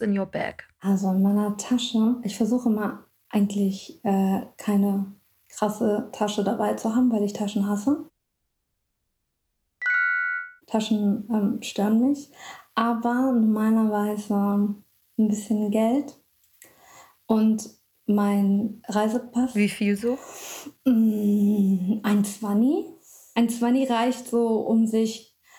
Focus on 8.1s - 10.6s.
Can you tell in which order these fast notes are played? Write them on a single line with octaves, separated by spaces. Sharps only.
B6 F#6 C#7 F6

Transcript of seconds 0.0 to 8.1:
in your bag? Also in meiner Tasche, ich versuche mal eigentlich äh, keine krasse Tasche dabei zu haben, weil ich Taschen hasse.